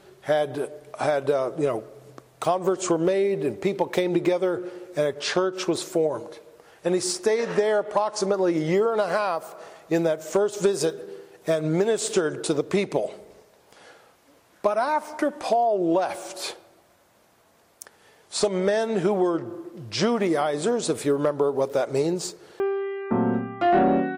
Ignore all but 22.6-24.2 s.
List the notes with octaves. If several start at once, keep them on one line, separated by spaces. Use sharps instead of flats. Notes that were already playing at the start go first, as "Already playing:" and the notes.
Already playing: G4
A#2 F#3 A3 C4
F4
E3 G3 A#3 C#4 F#4